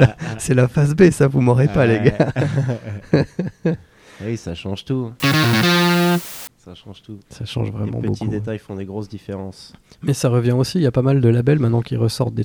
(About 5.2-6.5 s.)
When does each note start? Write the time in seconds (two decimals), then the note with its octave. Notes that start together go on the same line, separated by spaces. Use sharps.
5.24 C#3
5.34 D#3
5.43 A#2
5.53 A2
5.63 F3